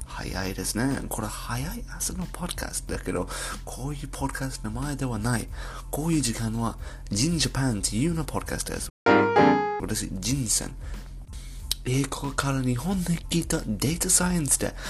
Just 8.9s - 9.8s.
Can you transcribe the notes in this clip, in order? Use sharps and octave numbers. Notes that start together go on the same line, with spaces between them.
G#2 G3 C4 F4 A#4
F2 D3 G3 A#3 G#4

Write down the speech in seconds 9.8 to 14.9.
私、ジンさん。英語から日本で聞いたデータサイエンスで